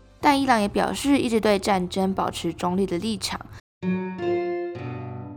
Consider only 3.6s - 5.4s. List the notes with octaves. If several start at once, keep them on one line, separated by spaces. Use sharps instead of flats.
F#3
F4 C5
G2 B2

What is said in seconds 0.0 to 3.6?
但伊朗也表示一直对战争保持中立的立场，